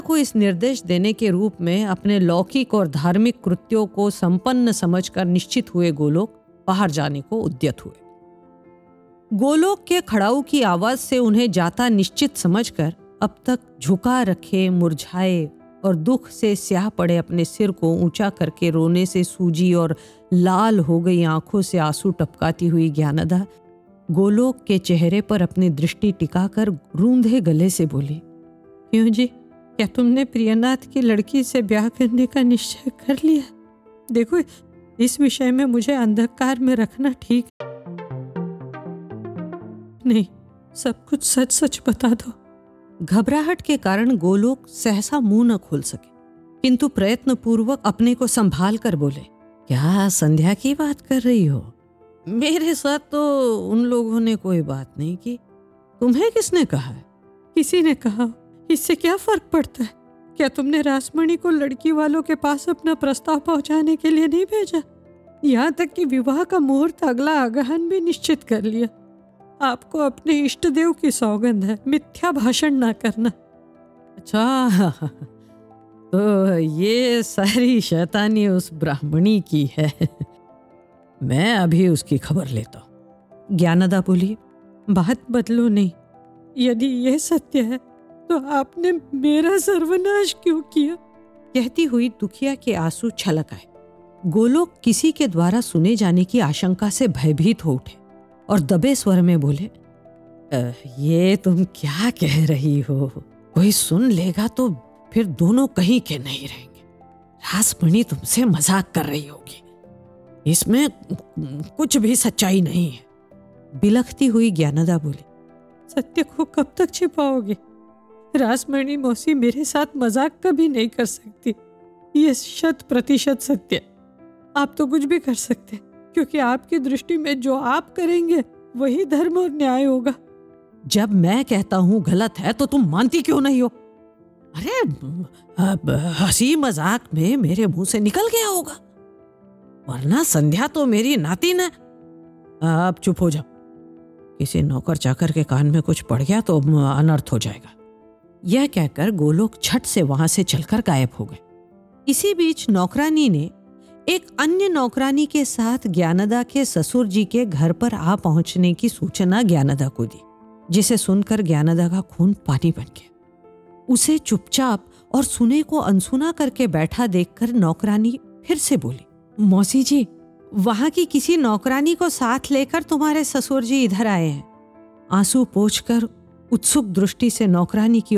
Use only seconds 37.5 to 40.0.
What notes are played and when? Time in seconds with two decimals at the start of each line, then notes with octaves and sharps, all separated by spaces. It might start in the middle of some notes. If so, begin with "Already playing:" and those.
37.60 C3 A#4 D5
37.86 F3
37.98 A4 C5
38.11 C3
38.36 F3 G4 A#4
38.60 C3
38.74 D#4 G4
38.86 F3
39.10 A2 G4
39.25 F4
39.36 F3 D#4
39.53 F4
39.61 A2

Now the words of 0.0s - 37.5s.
को इस निर्देश देने के रूप में अपने लौकिक और धार्मिक कृत्यों को संपन्न समझकर निश्चित हुए गोलोक बाहर जाने को उद्यत हुए। गोलोक के खड़ाऊ की आवाज़ से उन्हें जाता निश्चित समझकर अब तक झुका रखे, मुरझाए और दुख से स्याह पड़े अपने सिर को ऊँचा करके रोने से सूजी और लाल हो गई आँखों से आँसू टपकाती हुई ज्ञानदा गोलोक के चेहरे पर अपनी दृष्टि टिकाकर रूंधे गले से बोली, क्यों जी? क्या तुमने प्रियनाथ की लड़की से ब्याह करने का निश्चय कर लिया? देखो इस विषय में मुझे अंधकार में रखना ठीक